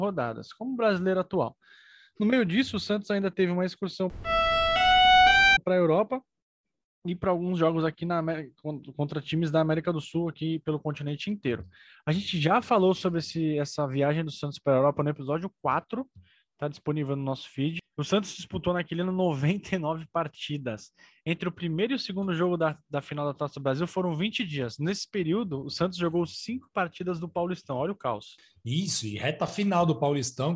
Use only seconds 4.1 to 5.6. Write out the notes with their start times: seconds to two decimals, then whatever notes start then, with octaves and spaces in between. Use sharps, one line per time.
4.26 E5
4.76 F#5
5.26 G5